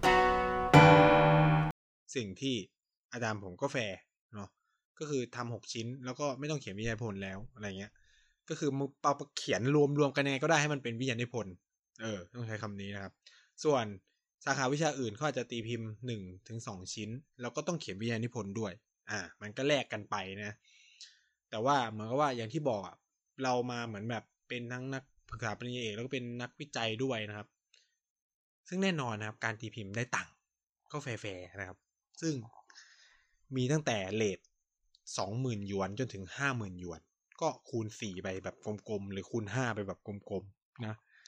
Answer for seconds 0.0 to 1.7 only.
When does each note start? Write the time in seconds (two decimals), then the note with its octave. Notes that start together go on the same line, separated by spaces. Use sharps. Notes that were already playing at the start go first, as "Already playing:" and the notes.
0.03 F#3 B3 F#4
0.74 D#2 D4 B4